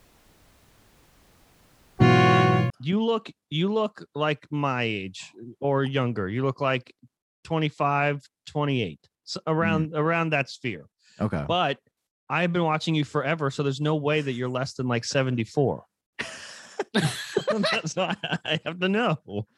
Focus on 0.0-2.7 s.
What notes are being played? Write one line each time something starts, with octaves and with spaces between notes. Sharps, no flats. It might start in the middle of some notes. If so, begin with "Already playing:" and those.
G#2 B2 E3 F#3 F4 F#4 C#5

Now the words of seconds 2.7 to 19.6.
You look you look like my age or younger. You look like 25, 28. So around around that sphere. Okay. But I've been watching you forever, so there's no way that you're less than like 74. That's why I have to know.